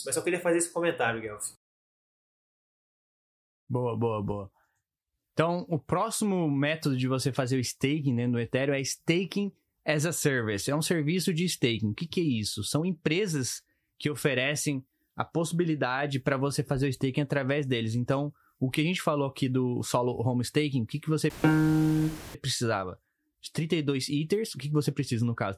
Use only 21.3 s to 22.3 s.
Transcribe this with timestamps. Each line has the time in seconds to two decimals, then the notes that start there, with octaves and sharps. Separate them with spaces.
21.44 D#3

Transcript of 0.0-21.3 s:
Mas eu queria fazer esse comentário, Guelph. Boa, boa, boa. Então, o próximo método de você fazer o staking né, no Ethereum é staking as a service. É um serviço de staking. O que, que é isso? São empresas que oferecem a possibilidade para você fazer o staking através deles. Então, o que a gente falou aqui do solo home staking, o que, que você